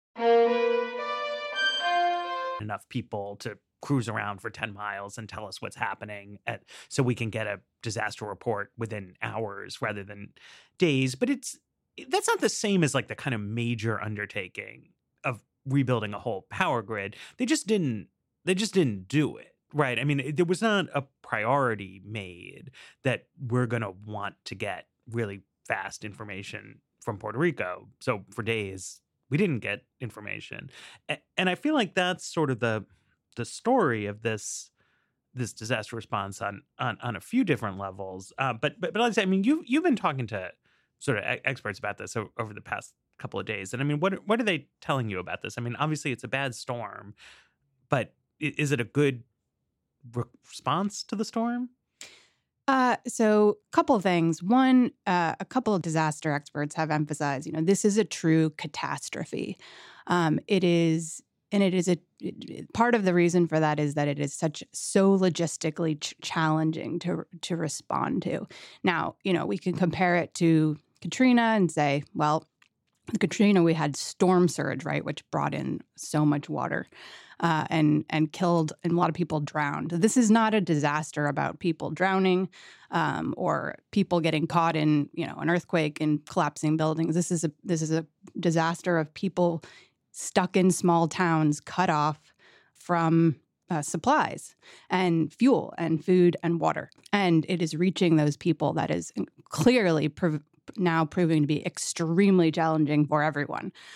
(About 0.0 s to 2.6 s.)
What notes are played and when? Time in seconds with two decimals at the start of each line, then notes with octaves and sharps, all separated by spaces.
0.17 A#3
0.48 B4
0.99 D5
1.55 G6
1.84 F4
2.25 C5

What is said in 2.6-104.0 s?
enough people to cruise around for 10 miles and tell us what's happening at, so we can get a disaster report within hours rather than days but it's that's not the same as like the kind of major undertaking of rebuilding a whole power grid. They just didn't they just didn't do it right? I mean there was not a priority made that we're going to want to get really fast information from puerto rico. So for days we didn't get information. And i feel like that's sort of the the story of this this disaster response on on, on a few different levels. Uh, but but but I mean, you you've been talking to sort of experts about this over the past couple of days, and I mean, what what are they telling you about this? I mean, obviously it's a bad storm, but is it a good response to the storm? Uh, so, a couple of things. One, uh, a couple of disaster experts have emphasized, you know, this is a true catastrophe. Um, it is and it is a part of the reason for that is that it is such so logistically ch- challenging to to respond to. Now, you know, we can compare it to Katrina and say, well, Katrina, we had storm surge, right, which brought in so much water uh, and and killed, and a lot of people drowned. This is not a disaster about people drowning um, or people getting caught in, you know, an earthquake and collapsing buildings. This is a this is a disaster of people stuck in small towns, cut off from uh, supplies and fuel and food and water. And it is reaching those people that is clearly prov- now proving to be extremely challenging for everyone